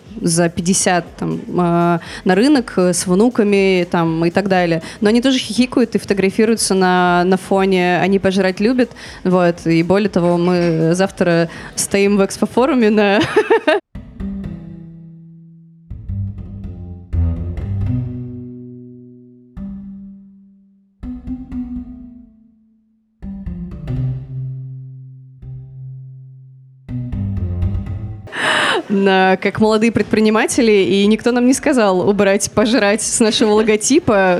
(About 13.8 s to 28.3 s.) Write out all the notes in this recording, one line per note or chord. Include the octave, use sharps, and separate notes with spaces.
A3
G3
E3
A2
G2
F2
F2
G2
F2
E2
F2
F2
G2
C3
B2
G3
B3
C4
B3
A3
G3
F3
D3
B2
C3
C3
B2
G2
F2
G2
G2
A2